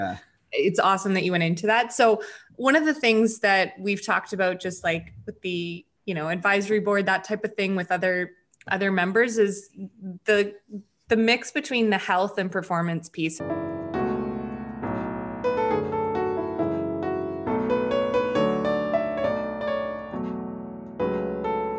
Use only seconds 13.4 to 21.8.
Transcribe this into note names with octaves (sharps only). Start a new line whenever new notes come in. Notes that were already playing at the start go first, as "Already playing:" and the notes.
Already playing: G#1 F#2 C#3 E3 D5
E4
C#2 B2 A3 F#4
B1 A2 F#3
B4
A4
F#2 D3 A3 G#4
A4
F#4
E4
F#2 C#3 E3 G#3 E4
F#4
B1 B2 F#3 A3 A4
B4
C#5
B4
D2 D3 F#3 A3 C#5
D5
E5
C#5
B1 B2 A3 D5
D5
C#5
E2 B2 F#3 A3
C#2 C#3 F#3 A3 B4
A4